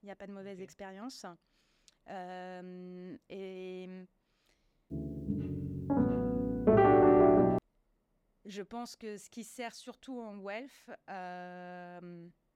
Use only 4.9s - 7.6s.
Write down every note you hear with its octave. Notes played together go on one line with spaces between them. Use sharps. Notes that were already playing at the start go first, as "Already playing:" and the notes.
Already playing: D2 C#3 E3
F#1 F#2 D3
C#4
A1 A2 F#3 B3
B1 A2 F#3 A3
G4
D4 F#4
D4 F#4
E4 G4
B2 F#3 E4 G4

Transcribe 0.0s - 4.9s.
Il n'y a pas de mauvaise expérience. Euh, et